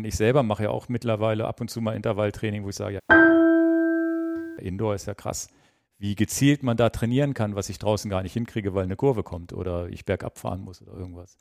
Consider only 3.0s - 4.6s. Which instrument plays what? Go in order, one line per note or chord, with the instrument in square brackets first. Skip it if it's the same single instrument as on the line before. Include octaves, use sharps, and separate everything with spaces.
[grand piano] E4 G6